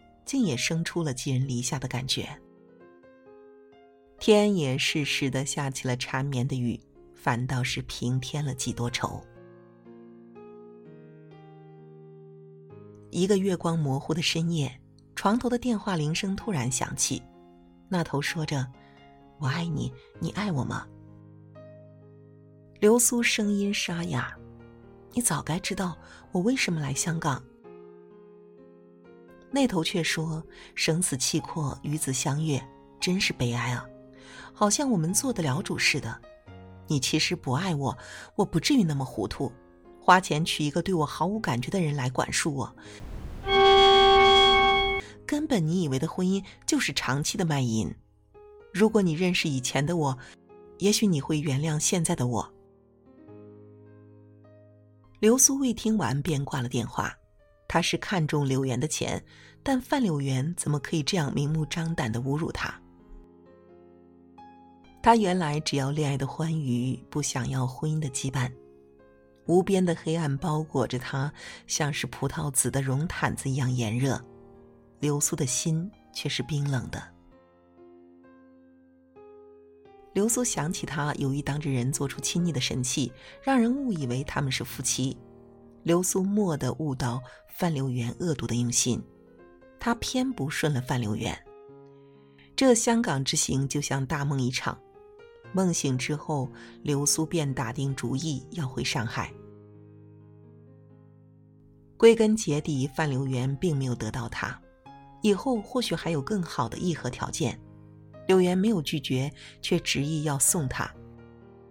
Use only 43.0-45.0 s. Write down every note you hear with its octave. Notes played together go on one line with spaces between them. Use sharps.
G4 C#6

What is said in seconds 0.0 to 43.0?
竟也生出了寄人篱下的感觉。天也适时的下起了缠绵的雨，反倒是平添了几多愁。一个月光模糊的深夜，床头的电话铃声突然响起，那头说着：“我爱你，你爱我吗？”流苏声音沙哑：“你早该知道我为什么来香港。”那头却说：“生死契阔，与子相悦，真是悲哀啊！好像我们做得了主似的。你其实不爱我，我不至于那么糊涂，花钱娶一个对我毫无感觉的人来管束我。